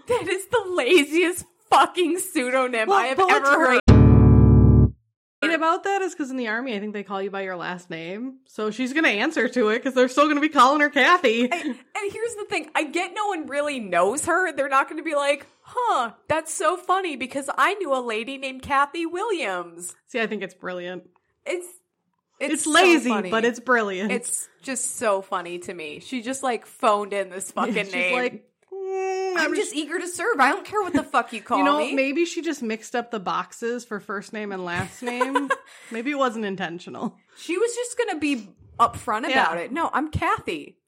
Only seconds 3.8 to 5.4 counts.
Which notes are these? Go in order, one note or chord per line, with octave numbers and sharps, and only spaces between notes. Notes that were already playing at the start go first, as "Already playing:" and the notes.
C#2 G#2 B2 D3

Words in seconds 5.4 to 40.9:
great about that is because in the army, I think they call you by your last name, so she's gonna answer to it because they're still gonna be calling her Cathay. and, and here's the thing I get no one really knows her. They're not going to be like, huh, that's so funny because I knew a lady named Cathay Williams. See, I think it's brilliant. It's, It's, so lazy, funny. but it's brilliant. It's just so funny to me. She just like phoned in this fucking She's name. like, I'm just eager to serve. I don't care what the fuck you call me. you know, me. maybe she just mixed up the boxes for first name and last name. maybe it wasn't intentional. She was just gonna be upfront about Yeah. it. No, I'm Cathay.